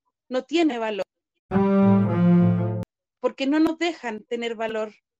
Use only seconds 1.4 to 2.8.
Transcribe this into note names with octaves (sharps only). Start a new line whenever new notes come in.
G3
A2
F3
A2